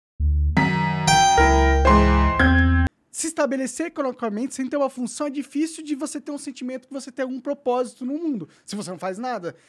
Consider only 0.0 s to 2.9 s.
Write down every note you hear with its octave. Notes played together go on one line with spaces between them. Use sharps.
D2
F#2 D#3 B6
G5
C#2 E4 A#4
G#2 E3 C5 C6
E2 C4 G6 G#6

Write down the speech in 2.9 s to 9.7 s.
se estabelecer economicamente, sem ter uma função, é difícil de você ter um sentimento que você tem algum propósito no mundo, se você não faz nada.